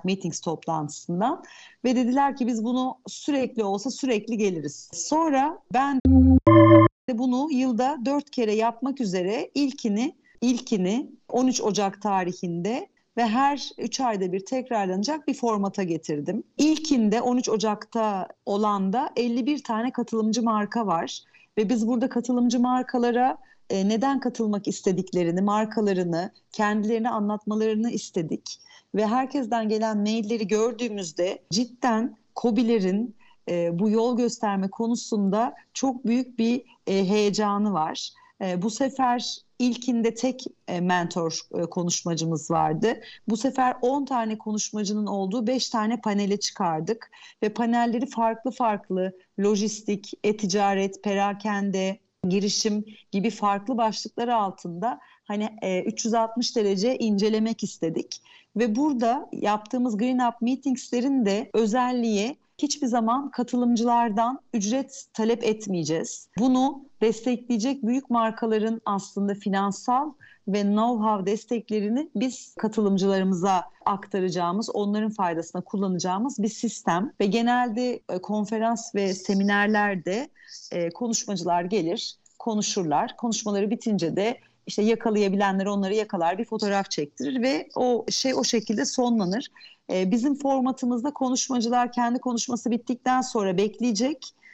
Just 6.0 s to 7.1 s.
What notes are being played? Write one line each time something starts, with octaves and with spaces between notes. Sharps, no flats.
E2 C4
A2 E4 D5 C6